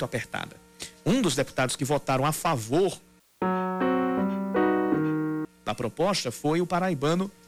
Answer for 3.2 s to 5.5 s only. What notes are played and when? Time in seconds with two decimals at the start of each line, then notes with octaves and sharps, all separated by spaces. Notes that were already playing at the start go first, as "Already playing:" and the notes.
3.42 F#3
3.80 C4 F#4
4.17 G3
4.54 D#4 F#4 B4
4.92 D#3